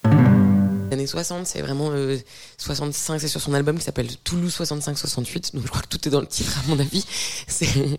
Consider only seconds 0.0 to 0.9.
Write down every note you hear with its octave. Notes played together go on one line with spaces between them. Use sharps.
A2
D3
B2
G2